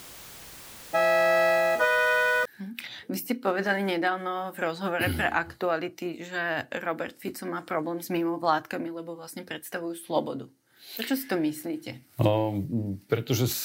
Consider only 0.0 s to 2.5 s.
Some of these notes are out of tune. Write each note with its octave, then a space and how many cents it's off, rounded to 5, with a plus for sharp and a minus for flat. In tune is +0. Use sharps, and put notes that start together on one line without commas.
F3 +0 E5 -15 G#5 +0
B4 +0 D#5 -5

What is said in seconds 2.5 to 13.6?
Hm. Vy ste povedali nedávno v rozhovore pre aktuality, že Robert Fico má problém s mimovládkami, lebo vlastne predstavujú slobodu. Prečo si to myslíte? O, pretože